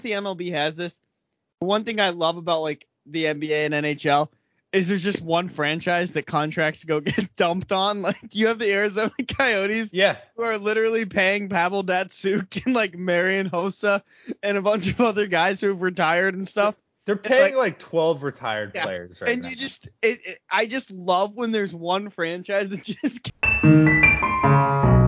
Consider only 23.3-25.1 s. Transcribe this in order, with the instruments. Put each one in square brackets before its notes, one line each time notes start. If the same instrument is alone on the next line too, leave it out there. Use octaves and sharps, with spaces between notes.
[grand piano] E7
D#3
B6
D7
C6
C#3
B1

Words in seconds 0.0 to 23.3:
the MLB has this. One thing I love about like the NBA and NHL is there's just one franchise that contracts go get dumped on. Like you have the Arizona Coyotes Yeah. who are literally paying Pavel Datsyuk and like Marian Hossa and a bunch of other guys who've retired and stuff. They're paying like- like, 12 retired Yeah, players right and now. you just it, it, I just love when there's one franchise that just